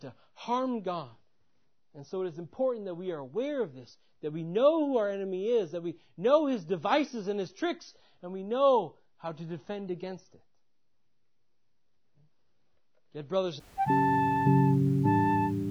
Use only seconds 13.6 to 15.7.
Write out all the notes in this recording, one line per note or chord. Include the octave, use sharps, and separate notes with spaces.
G5
C#3 F#3 C#4 G4 A5
C#3 F#3 C#4 G4
A2 E3 G3 D4 G4 A5